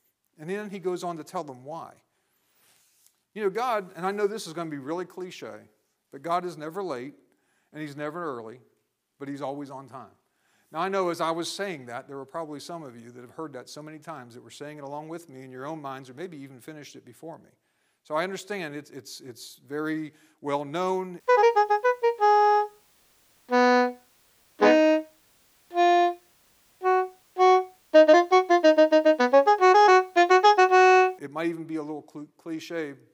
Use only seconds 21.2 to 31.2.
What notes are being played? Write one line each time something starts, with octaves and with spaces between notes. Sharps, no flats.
B4
G#4
A#4
G#4
G#4
B4
A#4
G#4
B3
G#3 B3 D#4
F4
F#4
F#4
D#4
D#4
F4
F#4
F4
D#4
D#4
D#4
D#4
B3
C#4
G#4
F#4
G#4
F#4
F4
F#4
G#4
F#4
F#4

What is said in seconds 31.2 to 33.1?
It might even be a little cliche,